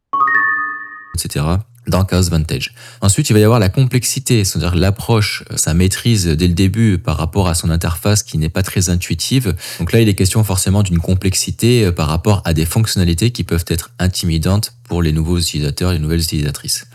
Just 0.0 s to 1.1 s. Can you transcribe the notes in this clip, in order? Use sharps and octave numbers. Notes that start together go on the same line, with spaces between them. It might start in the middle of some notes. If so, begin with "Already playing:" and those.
C#6
D#6
A#6
A6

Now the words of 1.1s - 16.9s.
etc dans Chaos Vantage. Ensuite, il va y avoir la complexité, c'est-à-dire l'approche, euh, sa maîtrise dès le début par rapport à son interface qui n'est pas très intuitive. Donc là, il est question forcément d'une complexité euh, par rapport à des fonctionnalités qui peuvent être intimidantes pour les nouveaux utilisateurs, les nouvelles utilisatrices.